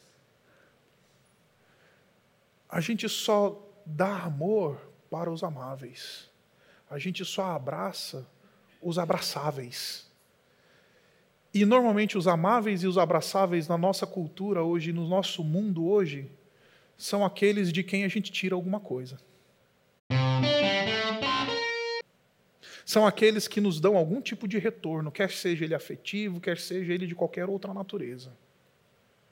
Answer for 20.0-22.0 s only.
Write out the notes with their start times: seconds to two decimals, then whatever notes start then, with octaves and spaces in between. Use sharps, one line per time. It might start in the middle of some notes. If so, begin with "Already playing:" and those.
20.11 C3
20.43 D4
20.63 G3
20.87 A3
21.22 C#4 C6
21.49 A#4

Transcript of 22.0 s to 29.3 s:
São aqueles que nos dão algum tipo de retorno, quer seja ele afetivo, quer seja ele de qualquer outra natureza.